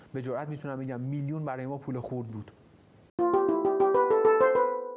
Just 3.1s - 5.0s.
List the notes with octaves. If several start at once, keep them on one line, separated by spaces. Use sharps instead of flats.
F4
G4
E4
G4
G4
B4
A4
A4
C5
B4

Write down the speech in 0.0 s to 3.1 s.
به جرات می‌تونم بگم میلیون برای ما پول خورد بود.